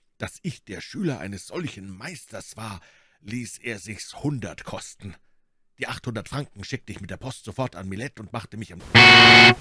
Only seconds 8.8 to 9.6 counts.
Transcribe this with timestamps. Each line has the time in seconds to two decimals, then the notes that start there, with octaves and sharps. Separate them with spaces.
8.95 A#2 F#4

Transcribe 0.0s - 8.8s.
dass ich der Schüler eines solchen Meisters war, ließ er sich's hundert kosten. Die achthundert Franken schickte ich mit der Post sofort an Millet und machte mich am